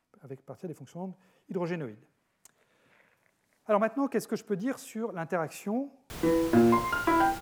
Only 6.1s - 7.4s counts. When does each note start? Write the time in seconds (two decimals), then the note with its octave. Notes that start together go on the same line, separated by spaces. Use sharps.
6.23 E3
6.53 A#2
6.72 C6
6.92 F6
7.07 E4
7.20 G5